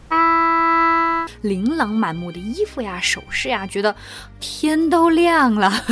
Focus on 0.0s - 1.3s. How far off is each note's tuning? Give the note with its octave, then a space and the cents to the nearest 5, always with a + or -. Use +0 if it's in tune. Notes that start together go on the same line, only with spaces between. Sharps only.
E4 +5